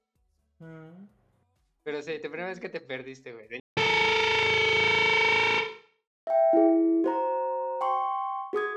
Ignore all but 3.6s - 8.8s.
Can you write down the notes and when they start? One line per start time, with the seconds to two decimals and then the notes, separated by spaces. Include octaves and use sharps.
3.77 A4 A#4
6.27 E5 G5
6.53 E4 G#4
7.04 F#4 C5 A#5
7.81 G5 C6 C#6
8.53 F#4 G#4 D#6 G#6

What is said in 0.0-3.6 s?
Mm. Pero sí, la primera vez que te perdiste, güey, de